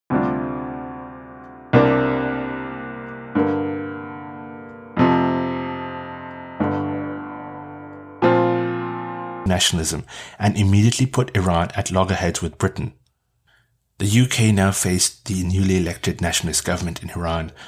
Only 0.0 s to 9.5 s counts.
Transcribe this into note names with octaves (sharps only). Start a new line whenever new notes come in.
D2 C3 G3 D4 F4
C2 C3 A#3 D4
G2 D3 A#3
F2 C3 F3
G1 G2 D3
A#2 F3 C4 F4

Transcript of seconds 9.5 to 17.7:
nationalism and immediately put Iran at loggerheads with Britain. The UK now faced the newly elected nationalist government in Iran,